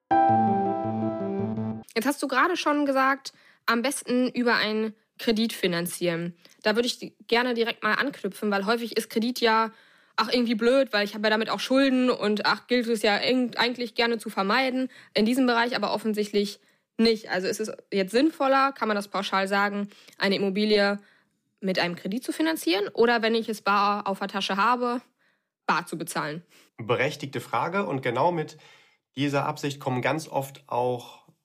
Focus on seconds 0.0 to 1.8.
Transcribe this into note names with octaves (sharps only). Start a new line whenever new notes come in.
E4 G5
A2
G3
E4
A2
E4
G3
A2
A2